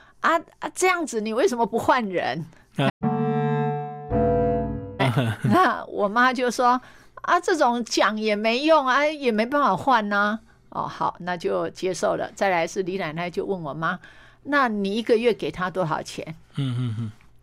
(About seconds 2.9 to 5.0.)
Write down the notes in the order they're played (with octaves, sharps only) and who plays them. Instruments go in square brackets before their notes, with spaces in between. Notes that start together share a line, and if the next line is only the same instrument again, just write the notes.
[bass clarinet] D3 [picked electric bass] G3 A3 A#3
[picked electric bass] A#1 C#3 A3 [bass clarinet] G2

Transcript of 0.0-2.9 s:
啊啊，这样子你为什么不换人？